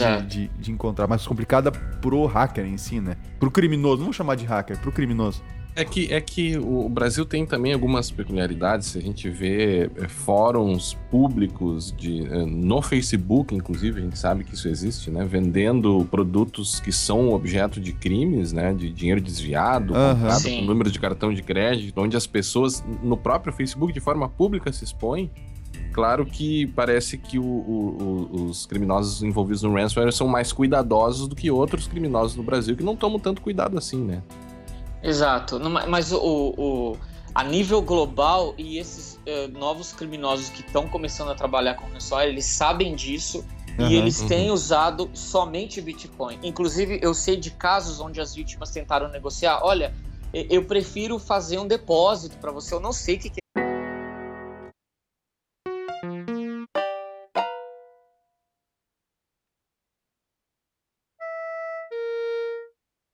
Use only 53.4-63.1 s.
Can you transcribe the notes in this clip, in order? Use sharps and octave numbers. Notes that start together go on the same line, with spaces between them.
E1 B3 F#4 B6
F#4
F5
F3
A#3
G4 D5
B4 F5 F#5 A#5
E5
A#4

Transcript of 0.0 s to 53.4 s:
de, de, de encontrar, mais complicada pro hacker em si, né? Pro criminoso, não vou chamar de hacker, pro criminoso. É que, é que o Brasil tem também algumas peculiaridades. Se a gente vê é, fóruns públicos de, é, no Facebook, inclusive, a gente sabe que isso existe, né? Vendendo produtos que são objeto de crimes, né? De dinheiro desviado, com número de cartão de crédito, onde as pessoas no próprio Facebook, de forma pública, se expõem. Claro que parece que o- o- o- os criminosos envolvidos no ransomware são mais cuidadosos do que outros criminosos no Brasil que não tomam tanto cuidado assim, né? Exato. Mas o, o- a nível global e esses eh, novos criminosos que estão começando a trabalhar com ransomware, eles sabem disso Aham, e eles uhum. têm usado somente Bitcoin. Inclusive, eu sei de casos onde as vítimas tentaram negociar. Olha, eu prefiro fazer um depósito para você. Eu não sei o que que